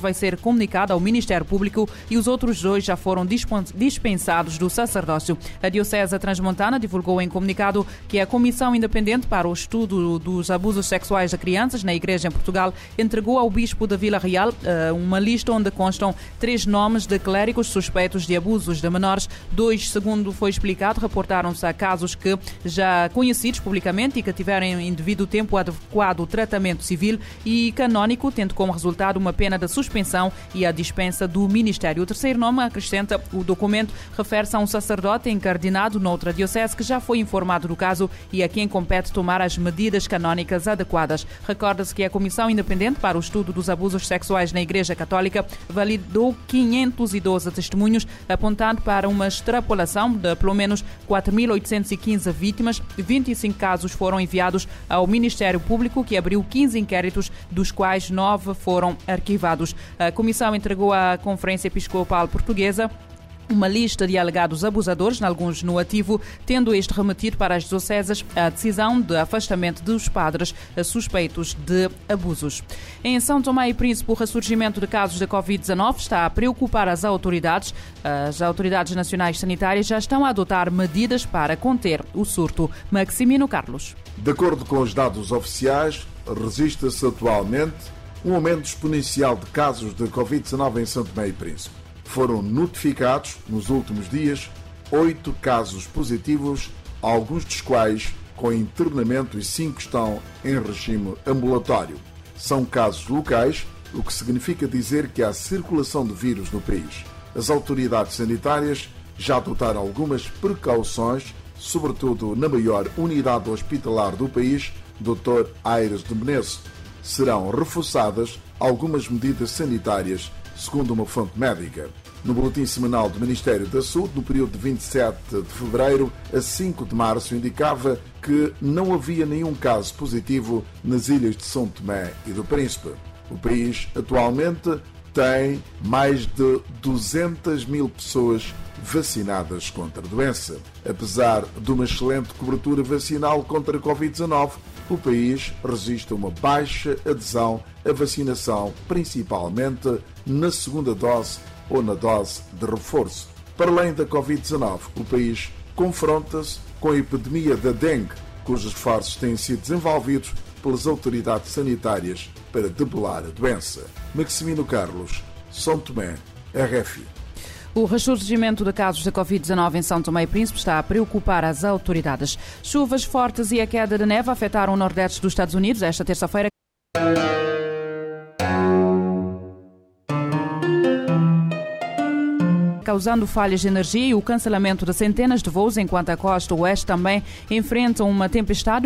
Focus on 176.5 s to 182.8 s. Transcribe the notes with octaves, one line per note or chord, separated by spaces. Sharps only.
E3
D#3
F#2
D3
D#3
F4
C4
E3
D#5
F5
D4
F3